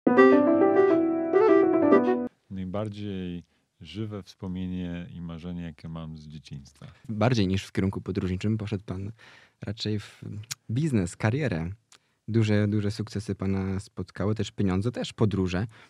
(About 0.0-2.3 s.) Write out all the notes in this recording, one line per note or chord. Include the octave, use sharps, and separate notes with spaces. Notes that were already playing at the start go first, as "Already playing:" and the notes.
B3
C4 G4
D4
E4
G4
F#4 G4
E4
F#4 G4
A4
E4 G4
F#4
E4
D4
B3 G4
F#4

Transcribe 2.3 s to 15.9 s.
najbardziej żywe wspomnienie i marzenie, jakie mam z dzieciństwa. Bardziej niż w kierunku podróżniczym poszedł pan raczej w biznes, karierę. Duże, duże sukcesy pana spotkały, też pieniądze, też podróże,